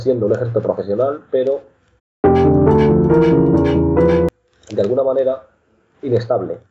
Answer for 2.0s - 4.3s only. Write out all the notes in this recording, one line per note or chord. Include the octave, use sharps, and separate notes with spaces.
F1 G4
D3
D2 A4
F3
E3 A#4
C#3
E2
E2
F3 B4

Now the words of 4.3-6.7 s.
de alguna manera inestable,